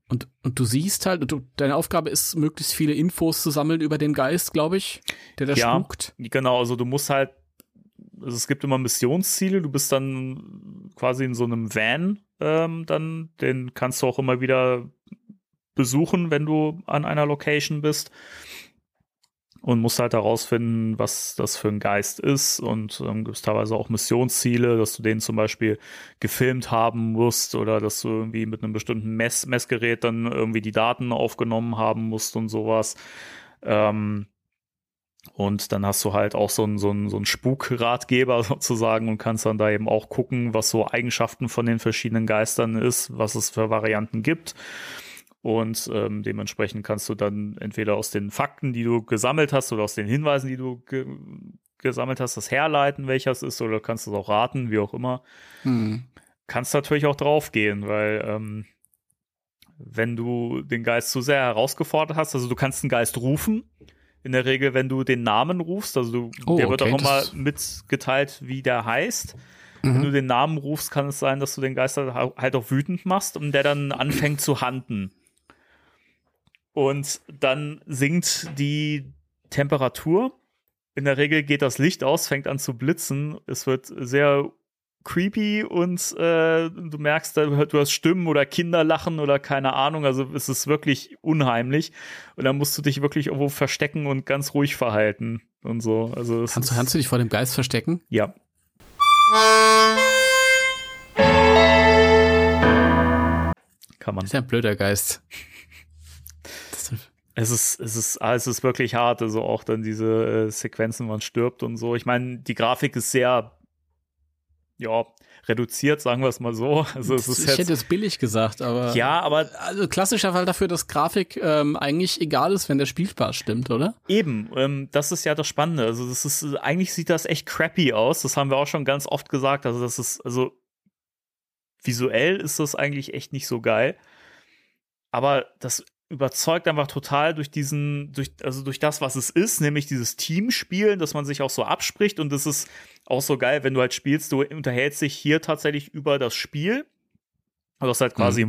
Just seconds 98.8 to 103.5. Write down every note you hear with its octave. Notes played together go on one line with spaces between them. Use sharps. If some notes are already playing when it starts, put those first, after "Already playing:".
D6
A3
C5
E2 G#2 A4 C#5
E5
A1 B3 G6